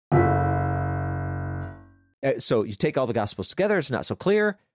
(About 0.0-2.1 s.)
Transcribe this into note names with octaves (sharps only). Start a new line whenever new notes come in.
F#1 E4 F#4 A4 B6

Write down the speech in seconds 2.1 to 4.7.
so you take all the gospels together, it's not so clear.